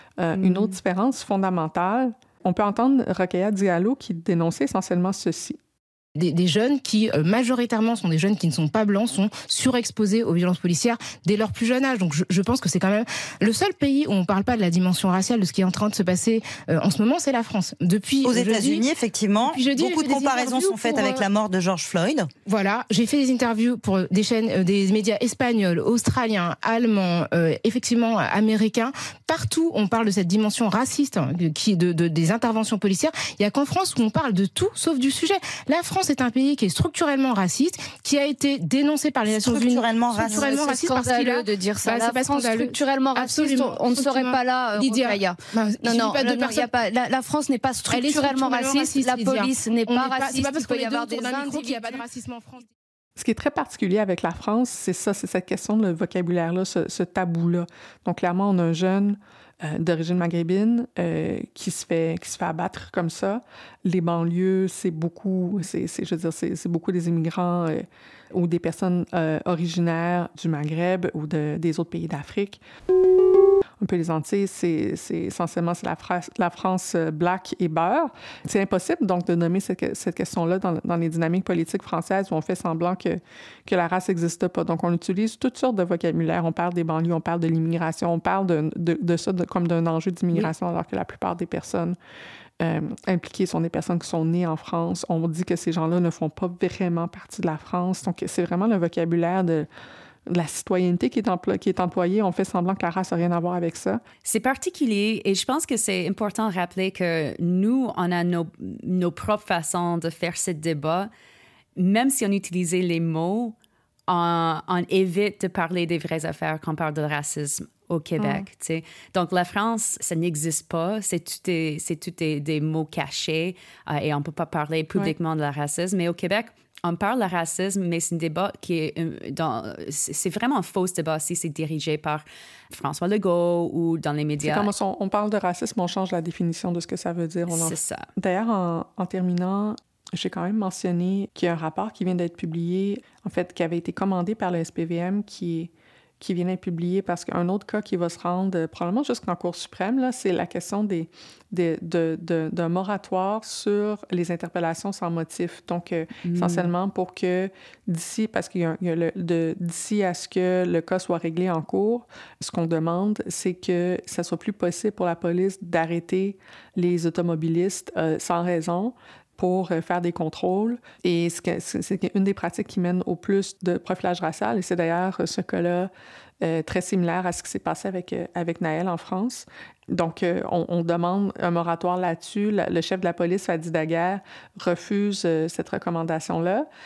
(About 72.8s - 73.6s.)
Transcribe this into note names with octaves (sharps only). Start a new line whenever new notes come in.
F#4
F#4
G#4
G4